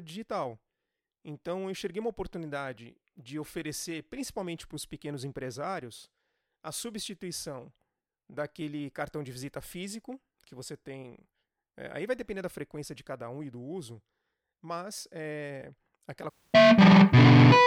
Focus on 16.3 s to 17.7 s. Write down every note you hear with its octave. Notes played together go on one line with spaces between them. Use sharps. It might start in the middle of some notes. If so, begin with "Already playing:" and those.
A#3 E5
F3 G3
B2 D3
B4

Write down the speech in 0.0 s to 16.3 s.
digital. Então eu enxerguei uma oportunidade de oferecer, principalmente para os pequenos empresários, a substituição daquele cartão de visita físico que você tem. É, aí vai depender da frequência de cada um e do uso, mas é, aquela